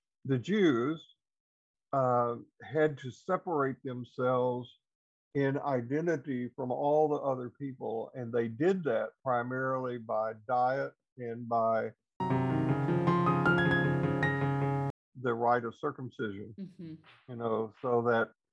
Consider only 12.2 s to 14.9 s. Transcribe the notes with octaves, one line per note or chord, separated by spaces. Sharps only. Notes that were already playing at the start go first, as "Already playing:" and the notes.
Already playing: C3 F#3 A#5
C3
D#3
C#3
F3
F3 C6
C#3 D#6
F3 F6
G#6
C#3
G#6
C#3
C#3
C#3 A#6
C#3
C#3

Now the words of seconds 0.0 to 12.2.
the Jews uh, had to separate themselves in identity from all the other people. And they did that primarily by diet and by